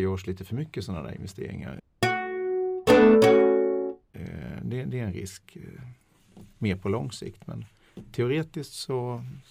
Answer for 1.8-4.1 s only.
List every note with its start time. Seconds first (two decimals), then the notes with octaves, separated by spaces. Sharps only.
2.03 F#4
2.87 A3 B3 D4
3.22 C#4 F#4